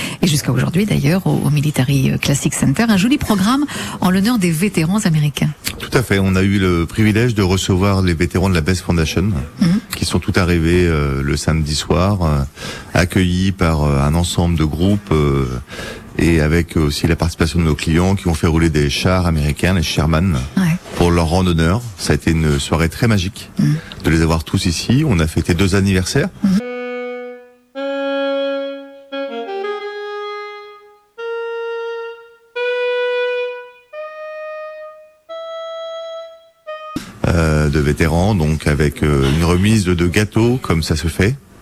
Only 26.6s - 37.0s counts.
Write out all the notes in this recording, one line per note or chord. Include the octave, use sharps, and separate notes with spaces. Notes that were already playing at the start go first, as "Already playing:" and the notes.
Already playing: B3
C#4
C#4
A#3
G4
G#4
G#4
A#4
B4
D#5
E5
D#5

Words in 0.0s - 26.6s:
et jusqu'à aujourd'hui d'ailleurs au, au Military Classic Center, un joli programme en l'honneur des vétérans américains. Tout à fait. On a eu le privilège de recevoir les vétérans de la Best Foundation, qui sont tout arrivés euh, le samedi soir, euh, accueillis par euh, un ensemble de groupes euh, et avec aussi la participation de nos clients qui ont fait rouler des chars américains, les Sherman, Ouais. pour leur rendre honneur. Ça a été une soirée très magique de les avoir tous ici. On a fêté deux anniversaires